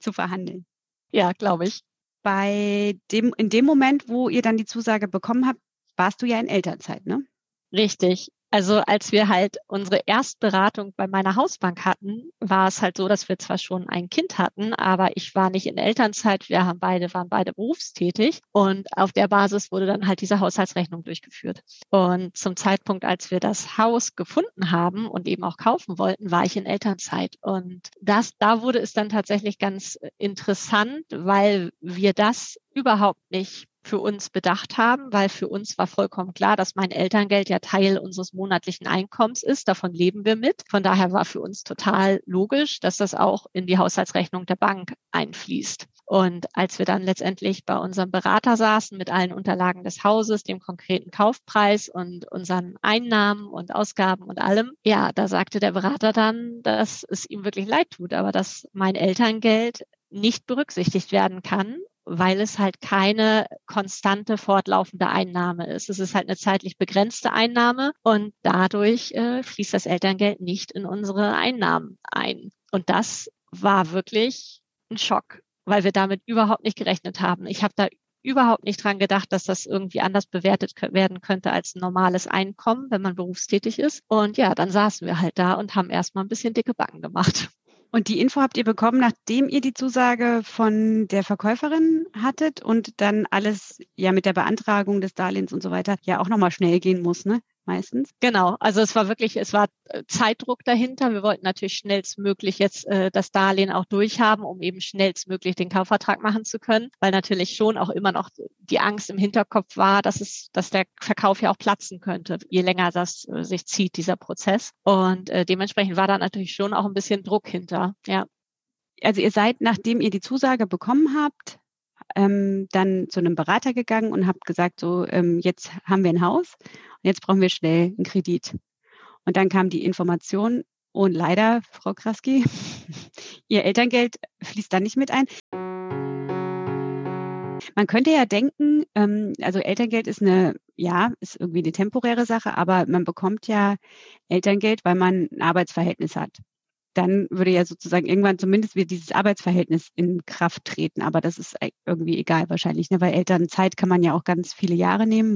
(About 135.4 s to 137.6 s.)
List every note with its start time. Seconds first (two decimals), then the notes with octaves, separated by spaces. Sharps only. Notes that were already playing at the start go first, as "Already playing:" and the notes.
135.53 F#3
135.90 C#3
136.29 F#3
136.67 C#3
137.05 F#3
137.43 C#3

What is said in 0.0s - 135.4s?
zu verhandeln? Ja, glaube ich. Bei dem, in dem Moment, wo ihr dann die Zusage bekommen habt, warst du ja in Elternzeit, ne? Richtig. Also als wir halt unsere Erstberatung bei meiner Hausbank hatten, war es halt so, dass wir zwar schon ein Kind hatten, aber ich war nicht in Elternzeit. Wir haben beide, waren beide berufstätig und auf der Basis wurde dann halt diese Haushaltsrechnung durchgeführt. Und zum Zeitpunkt, als wir das Haus gefunden haben und eben auch kaufen wollten, war ich in Elternzeit. Und das, da wurde es dann tatsächlich ganz interessant, weil wir das überhaupt nicht für uns bedacht haben, weil für uns war vollkommen klar, dass mein Elterngeld ja Teil unseres monatlichen Einkommens ist. Davon leben wir mit. Von daher war für uns total logisch, dass das auch in die Haushaltsrechnung der Bank einfließt. Und als wir dann letztendlich bei unserem Berater saßen mit allen Unterlagen des Hauses, dem konkreten Kaufpreis und unseren Einnahmen und Ausgaben und allem, ja, da sagte der Berater dann, dass es ihm wirklich leid tut, aber dass mein Elterngeld nicht berücksichtigt werden kann, weil es halt keine konstante fortlaufende Einnahme ist. Es ist halt eine zeitlich begrenzte Einnahme und dadurch äh, fließt das Elterngeld nicht in unsere Einnahmen ein. Und das war wirklich ein Schock, weil wir damit überhaupt nicht gerechnet haben. Ich habe da überhaupt nicht dran gedacht, dass das irgendwie anders bewertet werden könnte als ein normales Einkommen, wenn man berufstätig ist. Und ja, dann saßen wir halt da und haben erstmal ein bisschen dicke Backen gemacht. Und die Info habt ihr bekommen, nachdem ihr die Zusage von der Verkäuferin hattet und dann alles ja mit der Beantragung des Darlehens und so weiter ja auch nochmal schnell gehen muss, ne? Meistens. Genau, also es war wirklich, es war äh, Zeitdruck dahinter. Wir wollten natürlich schnellstmöglich jetzt äh, das Darlehen auch durchhaben, um eben schnellstmöglich den Kaufvertrag machen zu können, weil natürlich schon auch immer noch die Angst im Hinterkopf war, dass es, dass der Verkauf ja auch platzen könnte, je länger das äh, sich zieht, dieser Prozess. Und äh, dementsprechend war da natürlich schon auch ein bisschen Druck hinter, ja. Also ihr seid, nachdem ihr die Zusage bekommen habt, ähm, dann zu einem Berater gegangen und habt gesagt, so ähm, jetzt haben wir ein Haus und jetzt brauchen wir schnell einen Kredit. Und dann kam die Information, und leider, Frau Kraski, Ihr Elterngeld fließt da nicht mit ein.